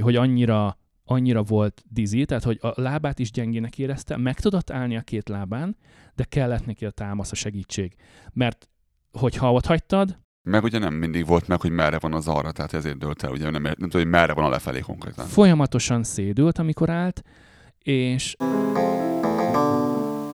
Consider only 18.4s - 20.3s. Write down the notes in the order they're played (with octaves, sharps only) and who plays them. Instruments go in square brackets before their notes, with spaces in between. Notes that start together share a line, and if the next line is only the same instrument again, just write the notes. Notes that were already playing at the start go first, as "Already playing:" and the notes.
Already playing: [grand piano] C3 [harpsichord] E3
[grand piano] G#3
[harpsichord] F2 [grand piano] C3
[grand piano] E4
[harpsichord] E2 [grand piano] A3
[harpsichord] F2
[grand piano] B2
[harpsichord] D3
[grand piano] B2
A3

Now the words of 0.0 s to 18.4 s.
hogy annyira annyira volt dizi, tehát hogy a lábát is gyengének érezte, meg tudott állni a két lábán, de kellett neki a támasz, a segítség. Mert hogyha ott hagytad, meg ugye nem mindig volt meg, hogy merre van az arra, tehát ezért dőlt el, ugye nem, nem tudom, hogy merre van a lefelé konkrétan. Folyamatosan szédült, amikor állt, és,